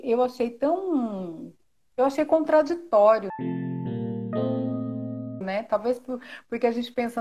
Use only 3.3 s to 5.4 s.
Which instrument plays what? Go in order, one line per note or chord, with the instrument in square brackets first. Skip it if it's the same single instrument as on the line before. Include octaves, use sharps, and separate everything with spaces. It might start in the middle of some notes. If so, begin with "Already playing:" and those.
Already playing: [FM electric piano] A5
C3 F3 A3
A#2 G3 A#3
A#2 A3 C4 D#5